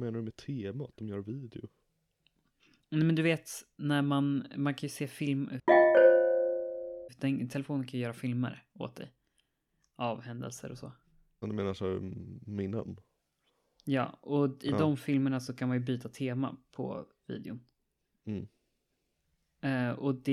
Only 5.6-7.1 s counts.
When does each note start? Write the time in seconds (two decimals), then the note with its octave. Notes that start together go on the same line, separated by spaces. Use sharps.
5.68 F4 D#5 F5 G5
5.95 C5 C#5